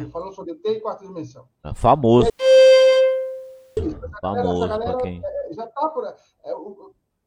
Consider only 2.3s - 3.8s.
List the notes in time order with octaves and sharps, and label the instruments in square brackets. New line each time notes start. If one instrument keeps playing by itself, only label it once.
[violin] C5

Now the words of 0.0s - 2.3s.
vir, falando sobre T e quarta dimensão. É famoso.